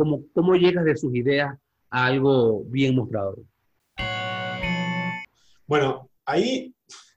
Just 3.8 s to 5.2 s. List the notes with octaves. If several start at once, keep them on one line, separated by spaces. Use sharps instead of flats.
B1 A2 C#5 F#5 C7 F#7
F3 A5 C#7 D#7 F#7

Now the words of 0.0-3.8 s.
¿Cómo, ¿Cómo llegas de sus ideas a algo bien mostrador?